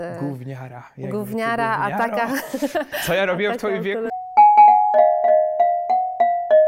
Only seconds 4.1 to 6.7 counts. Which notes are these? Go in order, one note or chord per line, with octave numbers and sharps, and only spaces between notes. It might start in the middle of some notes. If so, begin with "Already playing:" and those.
Already playing: F#5
G#5
G#5
F#5
D#5
F5
F5
D#5
F5
F#5
F5
D#5